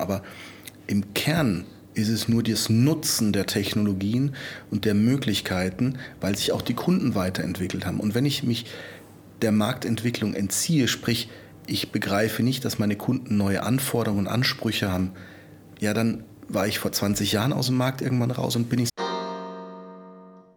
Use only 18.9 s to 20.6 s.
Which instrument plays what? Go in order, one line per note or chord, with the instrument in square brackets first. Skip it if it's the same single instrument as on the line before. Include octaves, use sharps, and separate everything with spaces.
[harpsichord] F#2 F3 A#3 G4 C5 G5